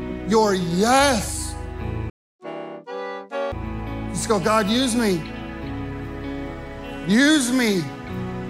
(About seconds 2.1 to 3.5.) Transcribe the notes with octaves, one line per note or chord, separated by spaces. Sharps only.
E3 G3 A#3 D4 F#4
G3 C#4 G4 B4
A#3 C#4 G4 C#5